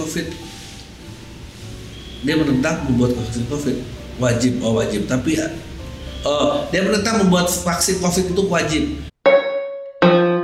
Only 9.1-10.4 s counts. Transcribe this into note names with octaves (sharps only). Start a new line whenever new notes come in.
C#5
F3